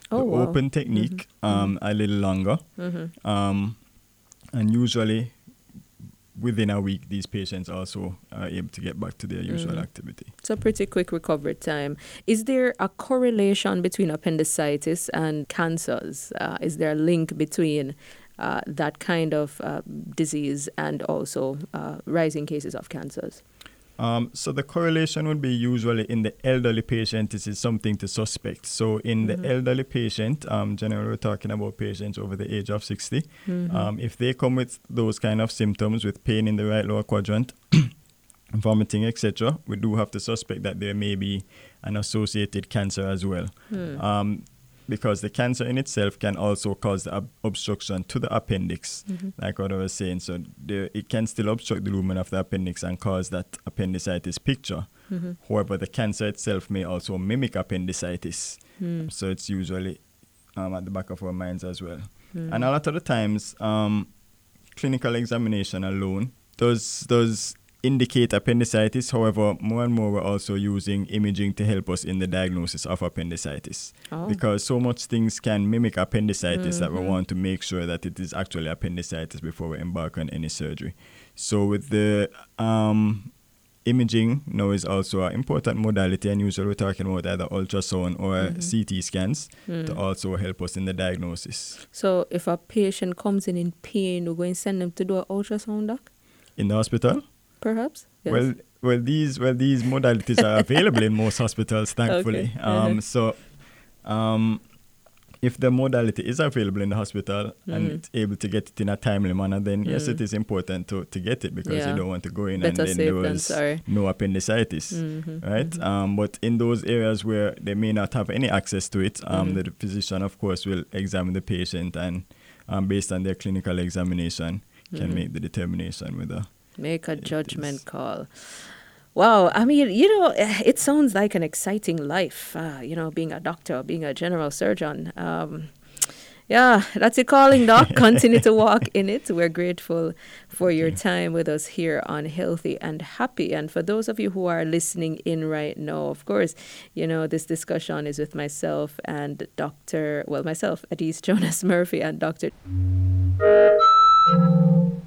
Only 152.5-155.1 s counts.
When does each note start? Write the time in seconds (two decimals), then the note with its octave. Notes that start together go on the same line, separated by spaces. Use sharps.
152.67 F#2
153.41 G#4 A#4 D#5
153.79 E6
154.28 D#3 F3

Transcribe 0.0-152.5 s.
Oh, the wow. open technique, um, a little longer. Um, and usually within a week, these patients also are able to get back to their usual activity. It's a pretty quick recovery time. Is there a correlation between appendicitis and cancers? Uh, is there a link between uh, that kind of uh, disease and also uh, rising cases of cancers? Um, so the correlation would be usually in the elderly patient. This is something to suspect. So in Mm-hmm. the elderly patient, um, generally we're talking about patients over the age of 60. Mm-hmm. Um, if they come with those kind of symptoms, with pain in the right lower quadrant, vomiting, etc., we do have to suspect that there may be an associated cancer as well. Hmm. Um, because the cancer in itself can also cause the ob- obstruction to the appendix, Mm-hmm. like what I was saying. So there, it can still obstruct the lumen of the appendix and cause that appendicitis picture. Mm-hmm. However, the cancer itself may also mimic appendicitis. Hmm. So it's usually um, at the back of our minds as well. Hmm. And a lot of the times, um, clinical examination alone does does indicate appendicitis. However, more and more we're also using imaging to help us in the diagnosis of appendicitis Oh. because so much things can mimic appendicitis that we Mhm. want to make sure that it is actually appendicitis before we embark on any surgery. So with the um, imaging now is also an important modality and usually we're talking about either ultrasound or Mhm. CT scans Hmm. to also help us in the diagnosis. So if a patient comes in in pain, we're going to send them to do an ultrasound, doc, In the hospital? Perhaps? Yes. Well, well, these well these modalities are available in most hospitals, thankfully. Okay. Um, Uh-huh. So, um, if the modality is available in the hospital and Mhm. it's able to get it in a timely manner, then yes, Mm. it is important to, to get it because Yeah. you don't want to go in Better and then there was sorry. no appendicitis. Mhm, Right, mhm. um, but in those areas where they may not have any access to it, um, Mhm. the physician, of course, will examine the patient and, um, based on their clinical examination, can Mhm. make the determination whether Make a judgment is. call. Wow, I mean, you know, eh, it sounds like an exciting life, uh, you know, being a doctor, being a general surgeon. Um, yeah, that's a calling, Doc. Continue to walk in it. We're grateful for your time with us here on Healthy and Happy. And for those of you who are listening in right now, of course, you know, this discussion is with myself and Dr. Well, myself, Adise Jonas Murphy, and Dr.